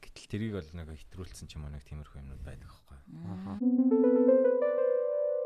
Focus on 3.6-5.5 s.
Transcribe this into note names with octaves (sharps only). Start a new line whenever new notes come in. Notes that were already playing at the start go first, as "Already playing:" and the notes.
Already playing: B3 C4
C4
A4
B4
A4
C5
B4
D5
C5